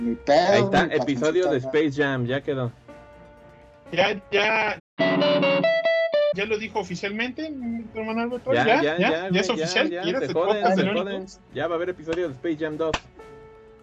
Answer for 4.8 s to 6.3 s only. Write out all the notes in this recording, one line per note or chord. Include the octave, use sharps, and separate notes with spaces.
E2 D3 F#3 C#4 E5
D5
C#5
E5
E5
D5